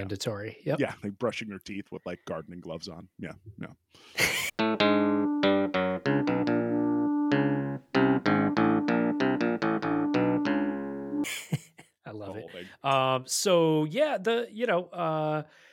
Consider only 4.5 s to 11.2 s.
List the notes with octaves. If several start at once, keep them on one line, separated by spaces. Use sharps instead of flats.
A2 A3
G#2 G#3 D4
G2 G3
F#2 F#3
C#2 C#3 D4
B1 B2 C#4
D4
A#1 A#2
D4
C#2 C#3
C2 C3 C#4
G#1 G#2 D4
C#4
D4
A1 A2 D4
A#1 A#2
C2 C3
A#1 A#2
A1 A2
A1 A2 D4
B1 B2
C#2 C#3
D4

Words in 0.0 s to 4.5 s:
mandatory. Yep. yeah like brushing your teeth with like gardening gloves on yeah yeah